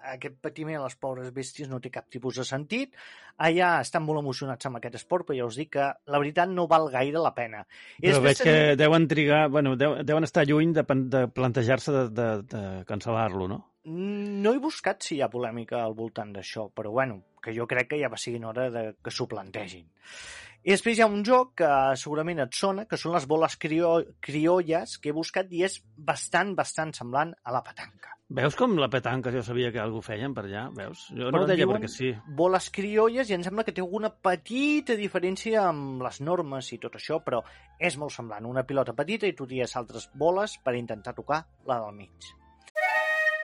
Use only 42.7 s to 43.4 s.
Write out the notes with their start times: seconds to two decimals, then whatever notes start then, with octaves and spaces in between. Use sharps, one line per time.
42.76 D#5
42.82 F#5
42.87 A5
42.93 D#5